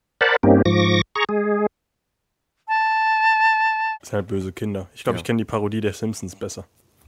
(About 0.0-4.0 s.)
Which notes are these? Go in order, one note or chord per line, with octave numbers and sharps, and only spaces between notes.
A#4 C5 D5 F#5 A5 B5
G2 A#3 C4 C#4 D#4 G4
G#2 F3 C#6 D6 A#6
G#4 A#5 C#6
G#3 G#4
A5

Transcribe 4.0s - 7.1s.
Das sind halt böse Kinder. Ich glaube, Ja. ich kenne die Parodie der Simpsons besser.